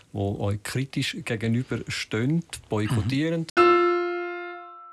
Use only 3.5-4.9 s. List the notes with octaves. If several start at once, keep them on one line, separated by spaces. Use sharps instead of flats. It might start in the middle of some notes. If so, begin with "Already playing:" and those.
F4 E6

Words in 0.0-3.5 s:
die euch kritisch gegenüberstehen, boykottieren, mhm.